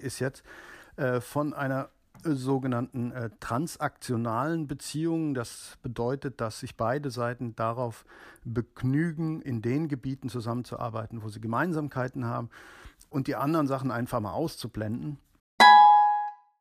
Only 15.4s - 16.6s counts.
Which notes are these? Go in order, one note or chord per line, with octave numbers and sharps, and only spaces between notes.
G#5 B5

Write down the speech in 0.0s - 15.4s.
ist jetzt äh, von einer sogenannten äh, transaktionalen Beziehungen. Das bedeutet, dass sich beide Seiten darauf begnügen, in den Gebieten zusammenzuarbeiten, wo sie Gemeinsamkeiten haben und die anderen Sachen einfach mal auszublenden.